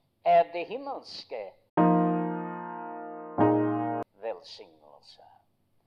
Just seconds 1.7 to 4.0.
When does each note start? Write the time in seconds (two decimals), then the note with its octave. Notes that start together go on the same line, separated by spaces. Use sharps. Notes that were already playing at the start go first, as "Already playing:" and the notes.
1.77 F3 A#3 D#4
3.38 A#2 G#3 D#4